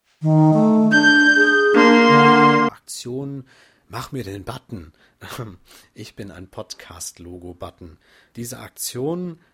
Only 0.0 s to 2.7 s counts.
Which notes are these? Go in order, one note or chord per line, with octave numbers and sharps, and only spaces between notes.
D#3
A3
D4 G6
G#4
A#3 D4 C6
D3